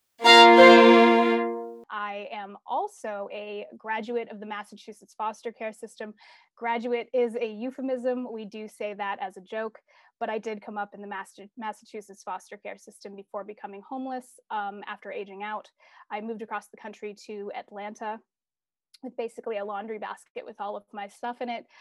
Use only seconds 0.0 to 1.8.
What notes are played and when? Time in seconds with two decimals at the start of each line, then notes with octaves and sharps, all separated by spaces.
0.24 A#3 F4 F5 A#5
0.58 C5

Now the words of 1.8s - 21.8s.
I am also a graduate of the Massachusetts foster care system. Graduate is a euphemism. We do say that as a joke but I did come up in the Massachusetts foster care system before becoming homeless um, after aging out. I moved across the country to Atlanta with basically a laundry basket with all of my stuff in it,